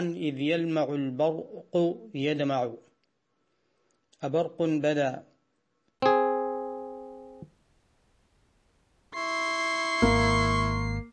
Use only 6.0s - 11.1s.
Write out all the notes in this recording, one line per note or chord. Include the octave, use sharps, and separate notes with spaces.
C4 G#4
E4 C6 C#6 C7
G#1 A#3